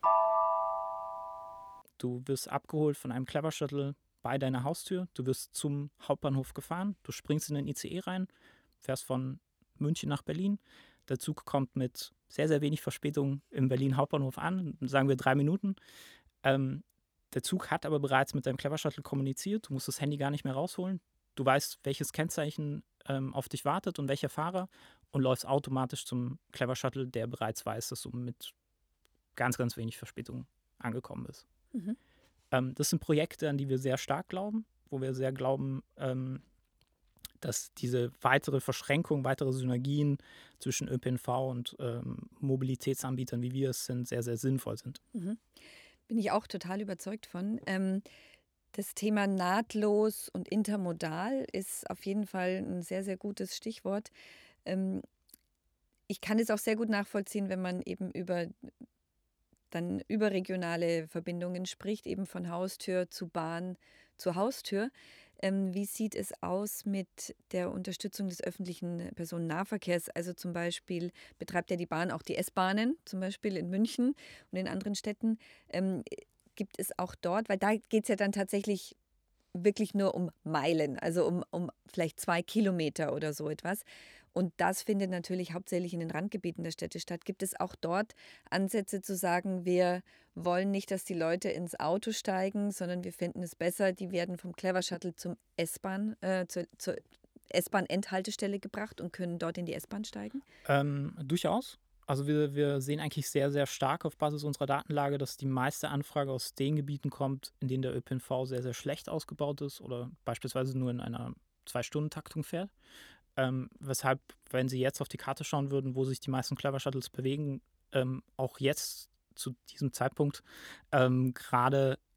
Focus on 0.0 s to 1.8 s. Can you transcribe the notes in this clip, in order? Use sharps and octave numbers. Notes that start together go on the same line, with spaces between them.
E5 G5 A5 B5 D6